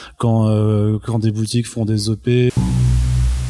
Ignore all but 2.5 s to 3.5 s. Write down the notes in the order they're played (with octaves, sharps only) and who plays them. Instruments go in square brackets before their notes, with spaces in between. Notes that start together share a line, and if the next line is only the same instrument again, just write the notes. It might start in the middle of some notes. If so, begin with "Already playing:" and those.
[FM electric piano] B1